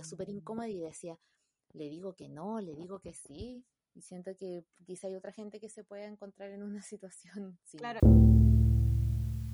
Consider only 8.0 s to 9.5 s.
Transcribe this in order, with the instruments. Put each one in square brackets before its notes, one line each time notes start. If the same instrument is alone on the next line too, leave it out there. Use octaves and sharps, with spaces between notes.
[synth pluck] C#2 A2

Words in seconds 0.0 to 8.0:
súper mm. incómoda y decía, le digo que no, le digo que sí. Y siento que quizá hay otra gente que se pueda encontrar en una situación. Claro,